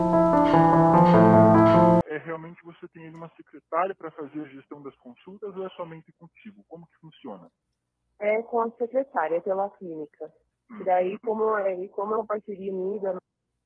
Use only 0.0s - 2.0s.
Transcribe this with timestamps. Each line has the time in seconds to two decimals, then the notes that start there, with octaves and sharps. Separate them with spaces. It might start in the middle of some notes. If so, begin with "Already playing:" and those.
Already playing: F3 E4
0.13 E4
0.33 D4
0.53 E3
0.73 E3
0.94 F3
1.14 A2
1.33 A2
1.54 E4
1.74 F3